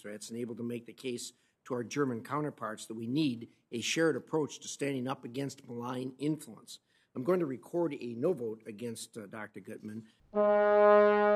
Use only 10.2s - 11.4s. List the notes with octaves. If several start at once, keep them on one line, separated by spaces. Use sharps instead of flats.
G#3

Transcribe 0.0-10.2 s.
threats and able to make the case to our German counterparts that we need a shared approach to standing up against malign influence. I'm going to record a no vote against uh, Dr. Gutmann,